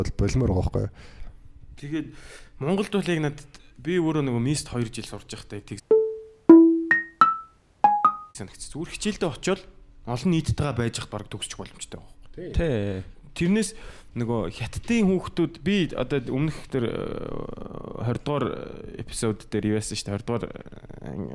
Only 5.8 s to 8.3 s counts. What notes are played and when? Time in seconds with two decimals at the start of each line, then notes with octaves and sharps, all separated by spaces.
5.91 A4
6.49 E4
6.91 A#6
7.21 E6
7.84 G#5
8.05 D#6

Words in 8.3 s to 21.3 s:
санагц. Зүгээр хичээлдээ очиод олон нийттайгаа байж хат баг төгсчих боломжтой байхгүй. Тий. Тэрнээс нөгөө хятадын хүүхдүүд би одоо өмнөх тэр э, 20 дугаар эпизод дээр явсан шүү дээ 20 дугаар э,